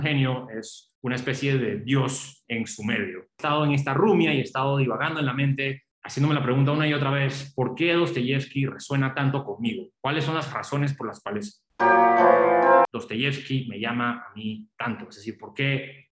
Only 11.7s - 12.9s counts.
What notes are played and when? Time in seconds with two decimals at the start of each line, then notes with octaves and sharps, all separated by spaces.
11.79 A#2 F#3 G4
12.17 E3 F3 A3
12.62 C4 A#4